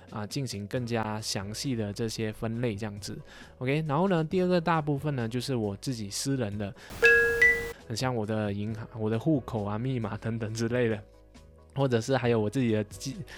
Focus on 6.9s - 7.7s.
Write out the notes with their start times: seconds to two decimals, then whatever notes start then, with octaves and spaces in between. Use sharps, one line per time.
7.02 A#4 G#6 E7
7.42 B6